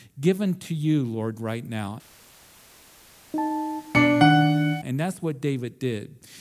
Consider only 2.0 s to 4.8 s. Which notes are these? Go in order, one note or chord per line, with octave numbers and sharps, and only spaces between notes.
D#4 A5
B2 D4 C#7
D#3 D4 F#5